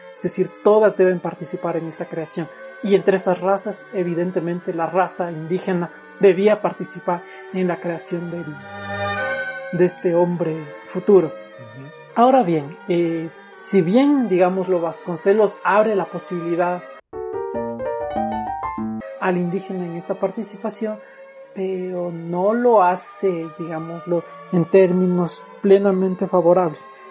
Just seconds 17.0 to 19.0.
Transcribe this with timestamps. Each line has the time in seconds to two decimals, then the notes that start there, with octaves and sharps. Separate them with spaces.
17.13 F#4 A4
17.33 G4 A#4
17.54 A#2 A#4 D5
17.79 C5
17.85 A#4 D5
18.00 D5 F#5
18.10 F#5
18.16 A2 D#5 G5
18.32 F#5 A5
18.47 G5 A#5
18.63 A5 C6
18.78 A2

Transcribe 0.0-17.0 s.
Es decir, todas deben participar en esta creación. Y entre esas razas, evidentemente, la raza indígena debía participar en la creación del, de este hombre futuro. Ahora bien, eh, si bien, digámoslo, Vasconcelos abre la posibilidad